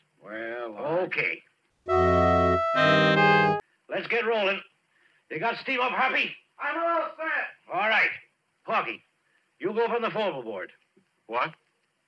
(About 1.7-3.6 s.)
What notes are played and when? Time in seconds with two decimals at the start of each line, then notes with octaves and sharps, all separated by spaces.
1.89 F2 F#4 D#5 E5
2.76 G2 D#3 C4 D#5
3.16 G#4 C5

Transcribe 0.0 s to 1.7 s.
Well, I- Okay.